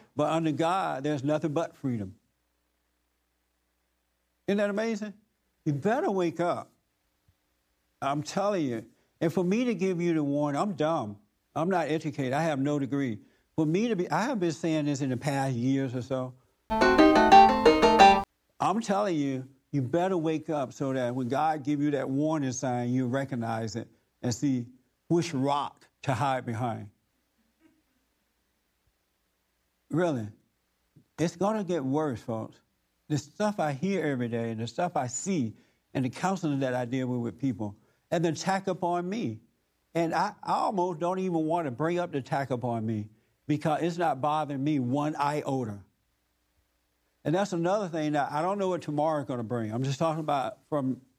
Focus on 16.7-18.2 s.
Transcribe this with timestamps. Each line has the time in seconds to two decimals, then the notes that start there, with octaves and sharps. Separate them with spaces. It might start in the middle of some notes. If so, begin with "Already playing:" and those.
Already playing: A3
16.81 C4 F#4
16.98 D#4 G4
17.15 A3 F#4
17.32 A3 G4
17.49 C4
17.65 D#4 A#4
17.82 A3 A#4
17.99 G3 G4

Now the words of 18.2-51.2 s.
I'm telling you, you better wake up so that when God give you that warning sign, you recognize it and see which rock to hide behind. Really. It's going to get worse, folks. The stuff I hear every day and the stuff I see and the counseling that I deal with with people and the attack upon me. And I, I almost don't even want to bring up the attack upon me because it's not bothering me one iota. And that's another thing that I don't know what tomorrow is going to bring. I'm just talking about from